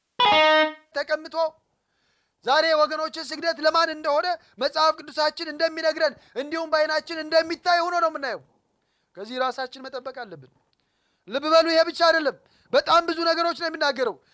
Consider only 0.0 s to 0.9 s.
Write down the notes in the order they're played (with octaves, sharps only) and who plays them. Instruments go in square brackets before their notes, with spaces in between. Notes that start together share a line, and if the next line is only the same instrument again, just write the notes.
[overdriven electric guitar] B4
G#4
D#4